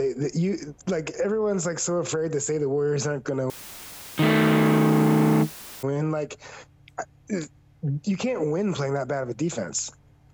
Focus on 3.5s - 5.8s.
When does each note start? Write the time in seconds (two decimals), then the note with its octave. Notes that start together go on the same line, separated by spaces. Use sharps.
4.19 D#3 A3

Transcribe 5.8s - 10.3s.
win. Like you can't win playing that bad of a defense.